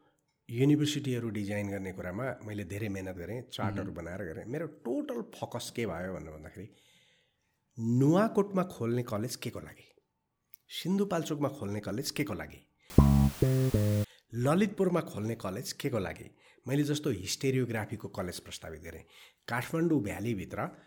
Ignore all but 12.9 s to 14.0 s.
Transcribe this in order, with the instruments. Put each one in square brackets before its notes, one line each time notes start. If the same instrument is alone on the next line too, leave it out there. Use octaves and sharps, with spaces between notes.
[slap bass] C#2
C3
G#2